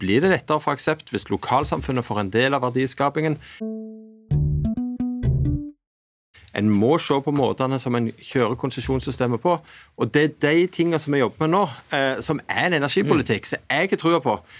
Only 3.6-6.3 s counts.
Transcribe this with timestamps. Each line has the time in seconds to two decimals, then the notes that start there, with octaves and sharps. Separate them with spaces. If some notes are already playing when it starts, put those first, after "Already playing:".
Already playing: A3
4.31 E1 D2 D3
4.65 A3
4.77 B3
5.00 B3
5.23 E1 D2 C3
5.45 D4